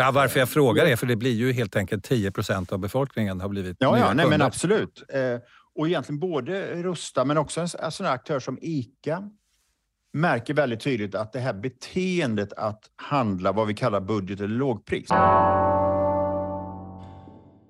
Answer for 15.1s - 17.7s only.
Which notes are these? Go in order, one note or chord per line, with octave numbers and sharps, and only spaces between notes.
F#1 A2 F#3 D4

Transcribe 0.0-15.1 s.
Ja, varför jag frågar är för det blir ju helt enkelt 10 procent av befolkningen har blivit Ja, ja nej, men absolut. Eh, och egentligen både Rusta men också en, sån här aktör som ICA märker väldigt tydligt att det här beteendet att handla vad vi kallar budget eller lågpris